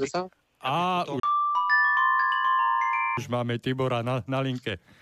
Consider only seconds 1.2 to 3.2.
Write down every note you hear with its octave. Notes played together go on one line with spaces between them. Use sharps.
D6
B5
A6
C#6
C6
G#6
F#7
C6
A#5
C7
D7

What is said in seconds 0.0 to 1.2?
bych, a potom...